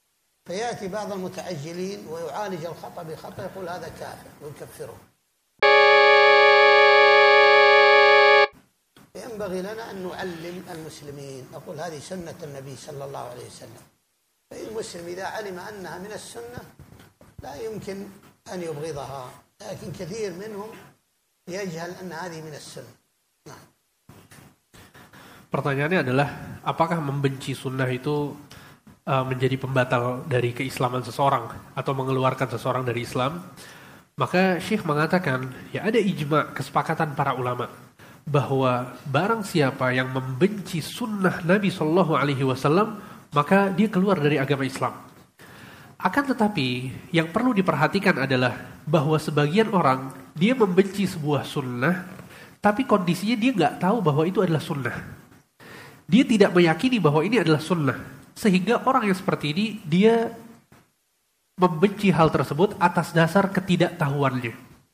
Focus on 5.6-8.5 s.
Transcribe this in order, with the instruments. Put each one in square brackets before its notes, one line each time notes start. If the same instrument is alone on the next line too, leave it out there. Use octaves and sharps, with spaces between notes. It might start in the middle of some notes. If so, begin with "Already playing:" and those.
[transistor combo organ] G#4 C#5 D5